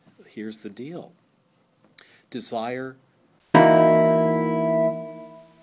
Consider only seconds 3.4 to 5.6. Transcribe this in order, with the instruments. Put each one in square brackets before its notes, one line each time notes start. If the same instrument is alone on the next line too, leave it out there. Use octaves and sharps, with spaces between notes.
[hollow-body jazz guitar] E3 A#3 D#4 E4 F#4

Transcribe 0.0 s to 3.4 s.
here's the deal Desire,